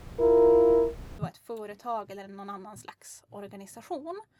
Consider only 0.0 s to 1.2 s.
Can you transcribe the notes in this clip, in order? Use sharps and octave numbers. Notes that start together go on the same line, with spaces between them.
E4 F4 A#4